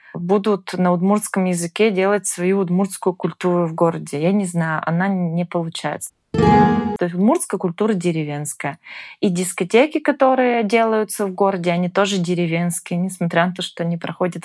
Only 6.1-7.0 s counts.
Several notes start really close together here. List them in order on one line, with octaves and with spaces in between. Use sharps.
A4 A#3 G#4 G#3 B3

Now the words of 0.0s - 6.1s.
будут на удмуртском языке делать свою удмуртскую культуру в городе. Я не знаю, она не получается.